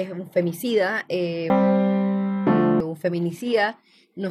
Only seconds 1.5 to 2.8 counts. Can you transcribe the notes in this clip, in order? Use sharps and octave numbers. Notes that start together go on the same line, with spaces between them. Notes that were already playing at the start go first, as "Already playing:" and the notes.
Already playing: G3 C4 G4
D3 F3 A3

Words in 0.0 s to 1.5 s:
es, un femicida, eh,